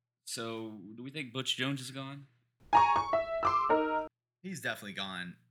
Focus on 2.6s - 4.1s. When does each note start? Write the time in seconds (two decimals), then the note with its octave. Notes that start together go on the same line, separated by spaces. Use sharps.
2.73 G#5 A#5 C#6
2.96 C#6
3.13 E5
3.43 C6 D6 E6
3.69 D#4 A#4